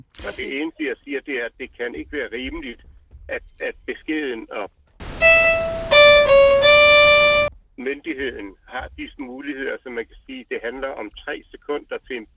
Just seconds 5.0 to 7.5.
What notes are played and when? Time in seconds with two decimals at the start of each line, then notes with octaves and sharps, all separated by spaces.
5.21 E5
5.92 D5
6.27 C#5
6.62 D5